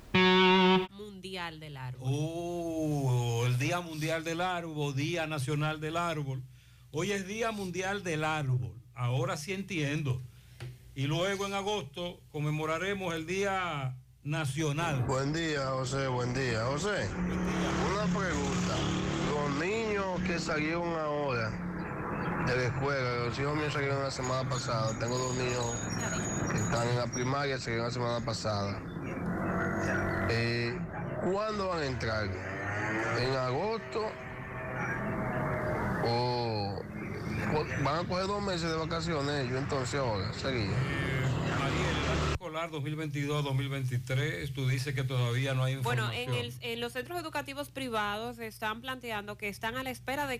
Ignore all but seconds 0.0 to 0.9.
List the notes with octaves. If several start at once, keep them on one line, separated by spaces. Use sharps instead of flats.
F#3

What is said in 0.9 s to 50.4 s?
Mundial del Árbol. Oh, el Día Mundial del Árbol, Día Nacional del Árbol. Hoy es Día Mundial del Árbol. Ahora sí entiendo. Y luego en agosto conmemoraremos el Día Nacional. Buen día, José, buen día. José, una pregunta. Los niños que salieron ahora de la escuela, los hijos míos salieron la semana pasada. Tengo dos niños que están en la primaria, salieron la semana pasada. Eh, ¿Cuándo van a entrar? ¿En agosto? ¿O o van a coger dos meses de vacaciones ellos entonces ahora? Seguido. Escolar 2022-2023, tú dices que todavía no hay Bueno, información. en, el- en los centros educativos privados están planteando que están a la espera de